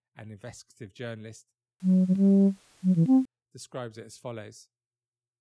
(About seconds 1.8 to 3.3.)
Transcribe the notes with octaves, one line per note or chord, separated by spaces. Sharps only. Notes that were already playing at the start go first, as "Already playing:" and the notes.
F#3
F#3
G3
F#3
E3
C4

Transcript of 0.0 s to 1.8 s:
and investigative journalist,